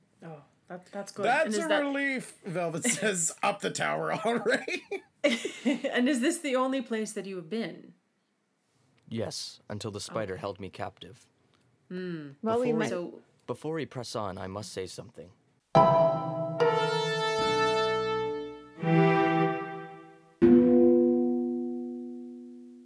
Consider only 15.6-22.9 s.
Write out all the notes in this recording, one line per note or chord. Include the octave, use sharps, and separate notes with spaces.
C3 D#3 E3 E5 G5 B5
A4 A#4
B1 D4
E3 G4
B3 F4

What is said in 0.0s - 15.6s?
That, that's good. That's a that, relief. Velvet says up the tower already. and is this the only place that you have been? Yes, until the spider held me captive. Hmm. Well, we might. we- So Before we press on, I must say something.